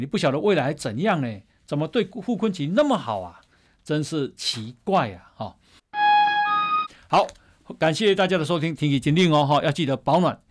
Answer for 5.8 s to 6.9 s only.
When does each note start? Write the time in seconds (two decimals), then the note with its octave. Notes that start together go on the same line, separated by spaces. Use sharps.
5.96 G#5
6.48 D#6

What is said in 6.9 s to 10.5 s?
好，感谢大家的收听，天气真冷哦，哈，要记得保暖。